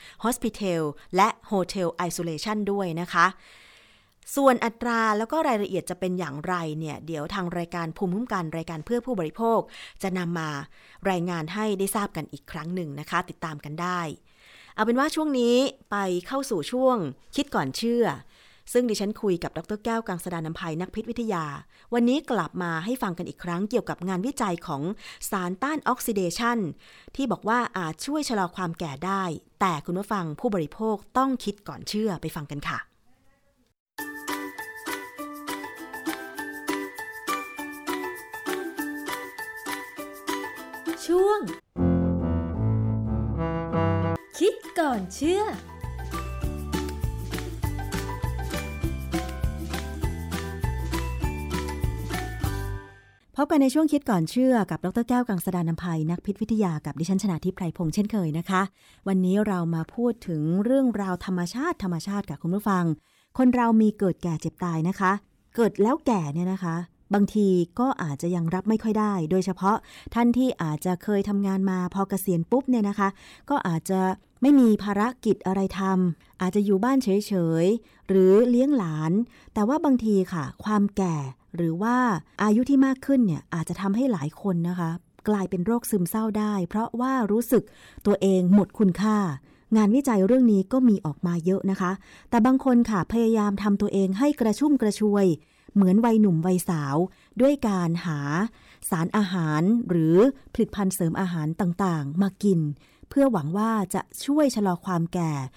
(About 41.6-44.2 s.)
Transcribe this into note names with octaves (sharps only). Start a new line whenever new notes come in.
F1 F2
E2
A1 A2
C#2 A2
E3
G2 E3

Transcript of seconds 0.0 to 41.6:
Hospital และ Hotel Isolation ด้วยนะคะ ส่วนอัตราแล้วก็รายละเอียดจะเป็นอย่างไรเนี่ยเดี๋ยวทางรายการภูมิคุ้มกันรายการเพื่อผู้บริโภคจะนำมารายงานให้ได้ทราบกันอีกครั้งหนึ่งนะคะ ติดตามกันได้เอาเป็นว่าช่วงนี้ไปเข้าสู่ช่วงคิดก่อนเชื่อซึ่งดิฉันคุยกับดรแก้วกังสดานนภัยนักพิษวิทยาวันนี้กลับมาให้ฟังกันอีกครั้งเกี่ยวกับงานวิจัยของสารต้านออกซิเดชันที่บอกว่าอาจช่วยชะลอความแก่ได้แต่คุณผู้ฟังผู้บริโภคต้องคิดก่อนเชื่อไปฟังกันค่ะช่วง